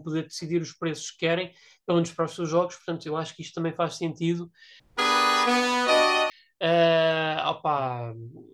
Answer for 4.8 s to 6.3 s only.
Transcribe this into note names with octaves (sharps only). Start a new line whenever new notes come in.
B3 D4 G4 G#4 A#4 B4
B3
D4 F#4 G4 D#5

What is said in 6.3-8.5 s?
uh, opa,